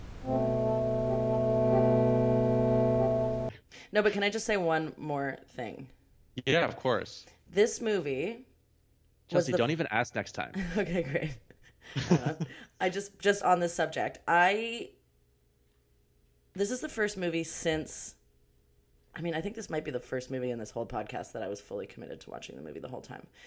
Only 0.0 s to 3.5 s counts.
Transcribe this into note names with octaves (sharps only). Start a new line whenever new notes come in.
B2 A3 C4
A4
G4
A4
G4
G4
A4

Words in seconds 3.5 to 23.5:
No, but can I just say one more thing? yeah, of course. This movie Chelsea, the don't even ask next time. Okay, great. Uh, I just just on this subject, I this is the first movie since I mean, I think this might be the first movie in this whole podcast that I was fully committed to watching the movie the whole time.